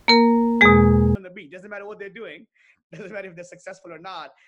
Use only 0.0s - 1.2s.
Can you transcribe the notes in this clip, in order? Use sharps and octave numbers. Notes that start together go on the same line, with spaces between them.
A#3 A#4
E2 B2 G#3 G#4